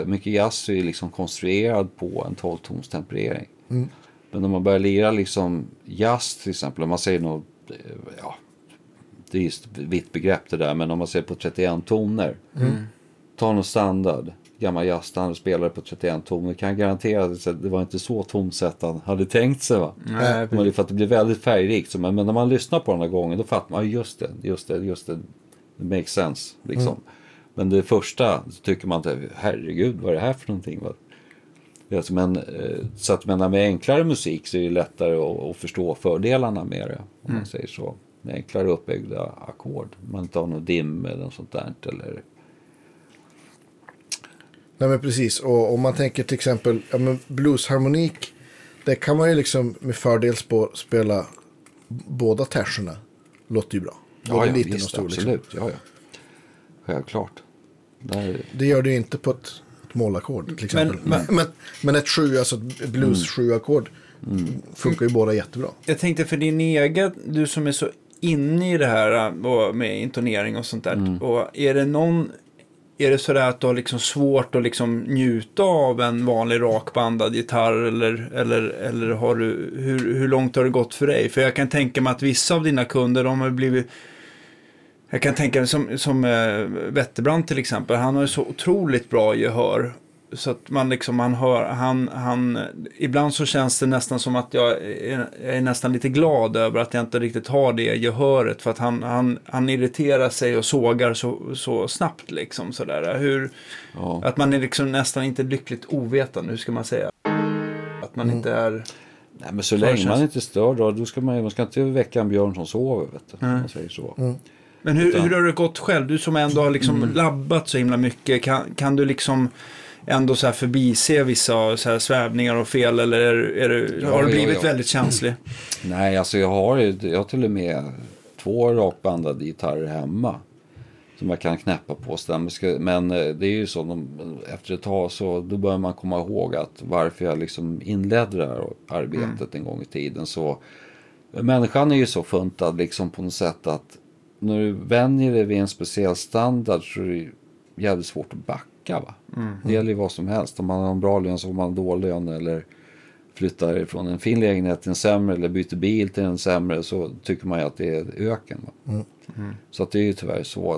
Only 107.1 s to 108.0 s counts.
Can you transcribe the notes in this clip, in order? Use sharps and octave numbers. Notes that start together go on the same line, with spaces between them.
D#3 G#3 D#4 A4